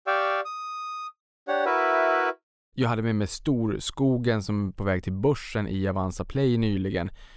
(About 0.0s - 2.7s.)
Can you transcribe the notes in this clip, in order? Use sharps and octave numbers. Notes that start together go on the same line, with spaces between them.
G4 D5 F5 G5 C#6 E6
D#6
D4 G4 C#5 F#5
E4 F#4 A#4 B4 E5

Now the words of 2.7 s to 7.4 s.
Jag hade med mig Storskogen som är på väg till börsen i Avanza Play nyligen.